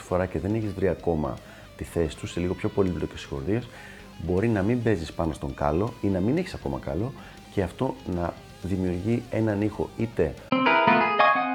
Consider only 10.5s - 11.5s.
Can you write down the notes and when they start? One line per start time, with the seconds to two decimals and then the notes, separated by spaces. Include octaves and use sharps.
10.52 C4
10.66 E4 G#4 A#4 B4
10.87 A3 B3 F4 A#4 B4
11.01 G#4
11.19 D#5 F5 G#5 C#6 D#6
11.35 C4 F#5 G#5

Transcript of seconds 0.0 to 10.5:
φορά και δεν έχεις βρει ακόμα τη θέση τους, σε λίγο πιο πολύπλοκες συγχορδίες, μπορεί να μην παίζεις πάνω στον κάλο ή να μην έχεις ακόμα κάλο και αυτό να δημιουργεί έναν ήχο είτε